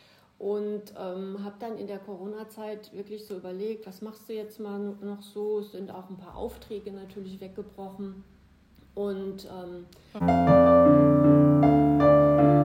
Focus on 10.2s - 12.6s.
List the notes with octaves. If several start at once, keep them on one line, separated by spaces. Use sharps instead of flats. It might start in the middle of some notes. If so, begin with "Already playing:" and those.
Already playing: F2
F5
F2 D5
D5
D3
D3
D2 F5
D2 D5
D3 F4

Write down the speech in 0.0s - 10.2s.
Und ähm, habe dann in der Corona-Zeit wirklich so überlegt, was machst du jetzt mal noch so? Es sind auch ein paar Aufträge natürlich weggebrochen. Und mhm.